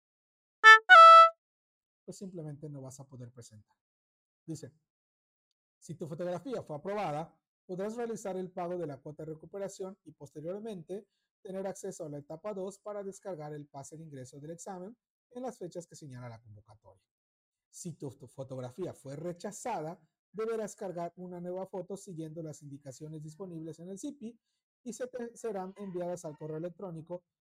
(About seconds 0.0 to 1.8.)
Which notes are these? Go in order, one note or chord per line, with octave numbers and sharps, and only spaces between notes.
A4
F#5
E5